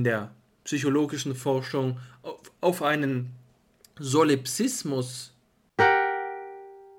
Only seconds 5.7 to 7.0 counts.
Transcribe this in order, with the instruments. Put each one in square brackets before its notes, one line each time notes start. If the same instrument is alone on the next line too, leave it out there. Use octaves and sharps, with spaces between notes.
[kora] G4 A#4 F#5 G5